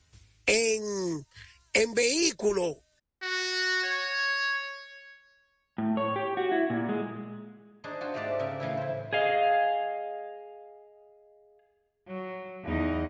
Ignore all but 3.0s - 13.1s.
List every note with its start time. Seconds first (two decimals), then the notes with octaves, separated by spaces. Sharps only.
3.22 F#4
3.83 C#5
5.78 A2
5.97 C#5
6.16 G4
6.37 F#4
6.52 E4
6.70 A#2
6.89 G#3
7.84 D4 D#4 G#4 C5
8.01 F4 F#4 C5
8.14 G#2 G#3 A3 G4 D5 A5
8.39 C#3 A#4 D5 E5
8.60 A2 C#3 E3 E4
8.77 E4 C5
9.13 G#4 D#5 F5
12.07 F#3
12.64 E2 D#4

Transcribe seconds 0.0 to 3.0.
en, en vehículos,